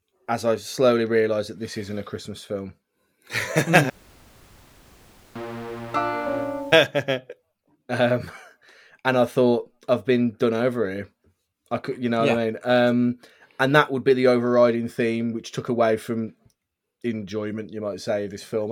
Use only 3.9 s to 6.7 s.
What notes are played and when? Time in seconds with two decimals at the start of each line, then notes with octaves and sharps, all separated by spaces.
5.35 A#2
5.94 D4 F5 D6 E6
6.26 C#4